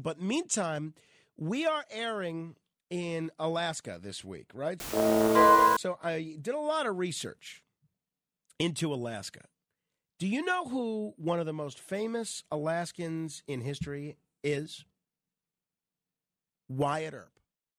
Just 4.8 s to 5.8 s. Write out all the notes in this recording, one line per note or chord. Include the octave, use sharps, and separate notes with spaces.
A2 D#5
A#3 B4 C6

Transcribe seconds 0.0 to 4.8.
But meantime, we are airing in Alaska this week, right?